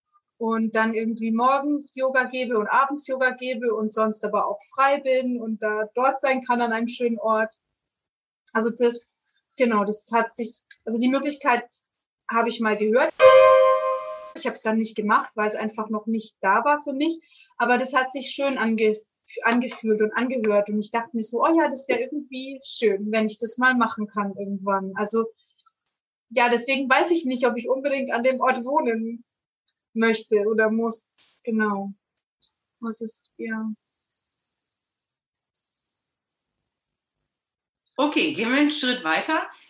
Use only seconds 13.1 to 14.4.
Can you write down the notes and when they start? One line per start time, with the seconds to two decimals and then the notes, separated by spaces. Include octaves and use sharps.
13.20 C5 D5 D#5